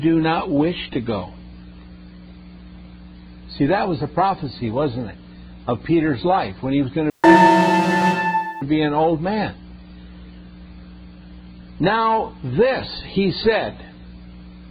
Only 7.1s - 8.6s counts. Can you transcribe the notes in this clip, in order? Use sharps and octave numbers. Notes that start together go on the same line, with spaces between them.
F3 F#3 E4 E5 A5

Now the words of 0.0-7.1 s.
do not wish to go. See, that was a prophecy, wasn't it, of Peter's life when he was going